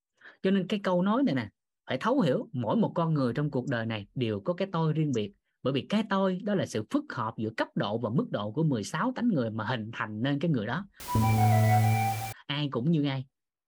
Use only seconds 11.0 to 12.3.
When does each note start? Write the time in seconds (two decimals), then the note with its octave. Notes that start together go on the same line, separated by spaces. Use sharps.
11.08 B5
11.15 A2
11.22 G5
11.37 F#5
11.48 F#5
11.52 E5
11.67 F#5
11.81 G5